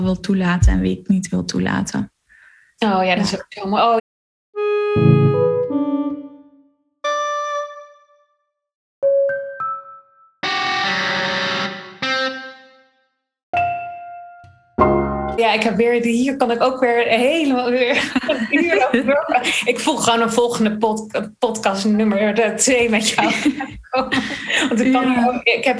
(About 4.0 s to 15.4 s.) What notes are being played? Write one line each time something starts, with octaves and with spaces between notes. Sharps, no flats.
G#4
A2 C#3 E3
B4
C#4 D4
D5
C#5
G6
E6
F#4 G4
F#3 G3
C4
F5 E7
C#2 F4 F#4 D#5 C6